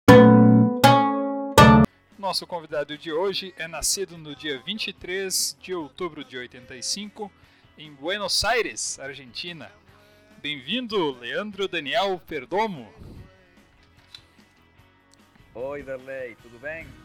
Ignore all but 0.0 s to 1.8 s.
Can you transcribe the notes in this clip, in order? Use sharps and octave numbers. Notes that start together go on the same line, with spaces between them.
A#2 F#3 A3 B3 C#4
C#4
D#2 C#3 F#3 A3 D4